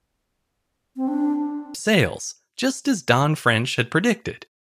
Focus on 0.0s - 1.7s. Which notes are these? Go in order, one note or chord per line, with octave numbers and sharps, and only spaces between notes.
C4
D4